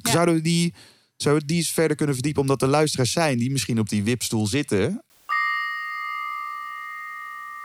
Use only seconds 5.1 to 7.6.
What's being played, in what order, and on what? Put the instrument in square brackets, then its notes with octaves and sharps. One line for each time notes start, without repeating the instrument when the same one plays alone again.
[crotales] D6 D#6 A#6 C7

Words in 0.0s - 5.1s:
Zouden we die, zouden we die eens verder kunnen verdiepen? Omdat er luisteraars zijn die misschien op die wipstoel zitten.